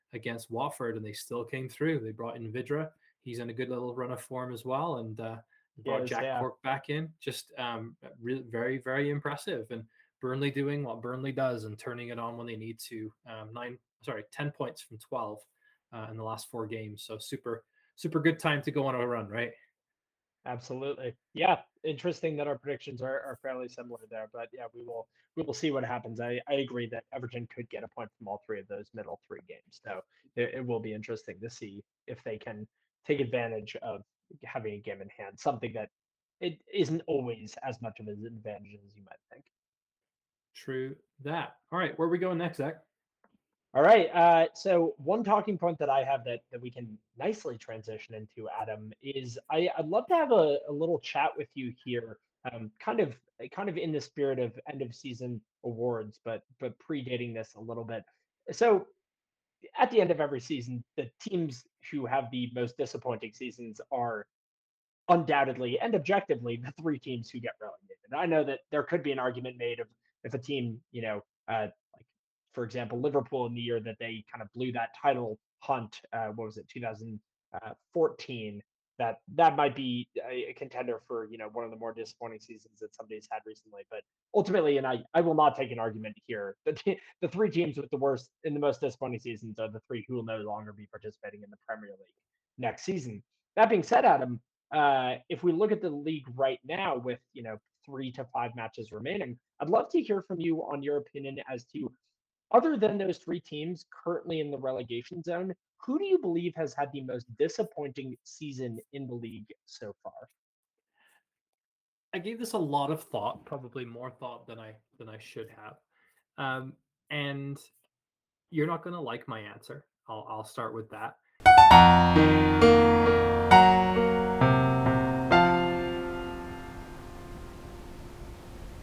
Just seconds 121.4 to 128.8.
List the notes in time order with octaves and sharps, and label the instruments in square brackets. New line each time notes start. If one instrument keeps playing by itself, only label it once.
[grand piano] F#5
A5
F2 F#5 A#5
D#3
A#3
A#3
F#3 F#5 A#5
A#3
C3
C3
F3 F5 A5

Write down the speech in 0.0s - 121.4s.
against Watford, and they still came through. They brought in Vydra. he's in a good little run of form as well, and uh, brought yes, Jack yeah. Cork back in. Just um, really, very very impressive. And Burnley doing what Burnley does and turning it on when they need to. Um, nine, sorry, ten points from twelve uh, in the last four games. So super, super good time to go on a run, right? Absolutely. Yeah. Interesting that our predictions are, are fairly similar there. But yeah, we will we will see what happens. I, I agree that Everton could get a point from all three of those middle three games. So it, it will be interesting to see if they can take advantage of having a game in hand, something that it isn't always as much of an advantage as you might think. True that. All right, where are we going next, Zach? All right. Uh, so one talking point that I have that, that we can nicely transition into, Adam, is I, would love to have a, a, little chat with you here, um, kind of kind of in the spirit of end of season awards, but but predating this a little bit. So at the end of every season, the teams who have the most disappointing seasons are undoubtedly and objectively the three teams who get relegated. I know that there could be an argument made of if a team, you know, uh, like for example, Liverpool in the year that they kind of blew that title hunt, uh, what was it, 2014? That that might be a, contender for you know one of the more disappointing seasons that somebody's had recently. But ultimately, and I, I will not take an argument here. The the three teams with the worst in the most disappointing seasons are the three who will no longer be participating in the Premier League next season. That being said, Adam, uh, if we look at the league right now with you know three to five matches remaining, I'd love to hear from you on your opinion as to other than those three teams currently in the relegation zone, who do you believe has had the most disappointing season in the league so far? I gave this a lot of thought, probably more thought than I than I should have. Um, and you're not going to like my answer. I'll, I'll start with that.